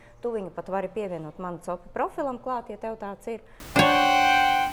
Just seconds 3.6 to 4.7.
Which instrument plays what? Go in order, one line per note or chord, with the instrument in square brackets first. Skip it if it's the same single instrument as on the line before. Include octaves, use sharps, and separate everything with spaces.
[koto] D4 C#5 [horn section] C5 F#5 G5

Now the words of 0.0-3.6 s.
tu viņu pat vari pievienot manam copu profilam klāt, ja tev tāds ir.